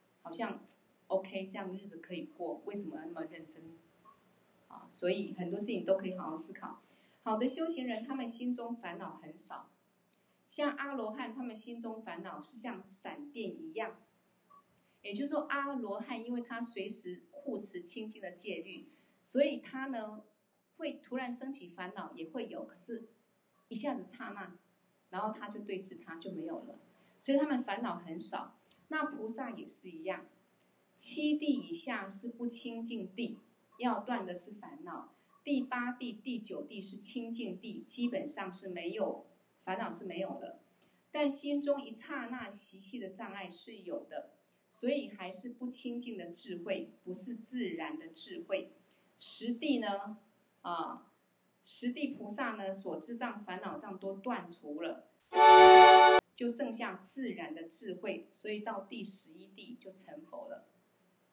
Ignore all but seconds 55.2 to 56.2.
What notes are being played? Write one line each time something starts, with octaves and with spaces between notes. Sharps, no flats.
F#4 A4 D5 F#5